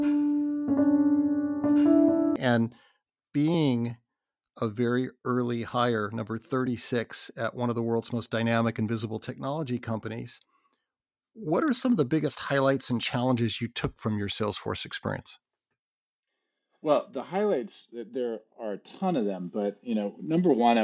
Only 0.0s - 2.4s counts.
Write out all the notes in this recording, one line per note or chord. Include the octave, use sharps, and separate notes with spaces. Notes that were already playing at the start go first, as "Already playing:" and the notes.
Already playing: D4
C#4
D4
D4
E4
D4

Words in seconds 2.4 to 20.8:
And being a very early hire, number 36 at one of the world's most dynamic and visible technology companies. What are some of the biggest highlights and challenges you took from your Salesforce experience? Well, the highlights there are a ton of them, but you know, number one I